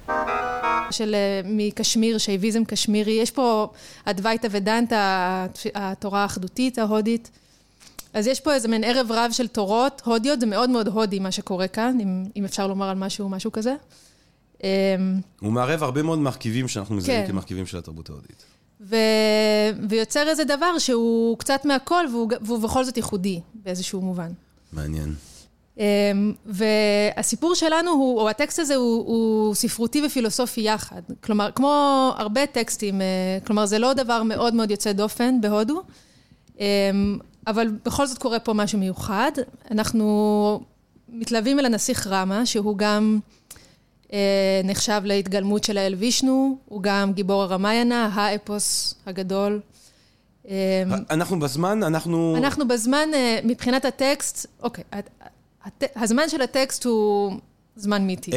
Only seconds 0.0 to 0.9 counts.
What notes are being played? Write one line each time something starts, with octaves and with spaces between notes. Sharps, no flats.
A#3 C4 D#4 G4
B3 G#4 A#4 E5 D6 D#6
B3 F#6
A#3 E4 A#4 C#6 D#6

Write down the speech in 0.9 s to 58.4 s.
של אה, מקשמיר, שייביזם קשמירי, יש פה אדווייתא ודנתא, התורה האחדותית ההודית. אז יש פה איזה מין ערב רב של תורות הודיות, זה מאוד מאוד הודי מה שקורה כאן, אם, אם אפשר לומר על משהו, משהו כזה. הוא מערב הרבה מאוד מרכיבים שאנחנו מזהים כן. כמרכיבים של התרבות ההודית. ו... ויוצר איזה דבר שהוא קצת מהכל, והוא, והוא בכל זאת ייחודי באיזשהו מובן. מעניין. אמ, והסיפור שלנו הוא, או הטקסט הזה הוא, הוא ספרותי ופילוסופי יחד. כלומר, כמו הרבה טקסטים, אה, כלומר, זה לא דבר מאוד מאוד יוצא דופן בהודו, אמ, אבל בכל זאת קורה פה משהו מיוחד. אנחנו מתלווים אל הנסיך רמה, שהוא גם נחשב להתגלמות של האל וישנו, הוא גם גיבור הרמיינה, האפוס הגדול. אמ, אנחנו בזמן, אנחנו... אנחנו בזמן, אה, מבחינת הטקסט, אוקיי, הזמן של הטקסט הוא זמן מיתי.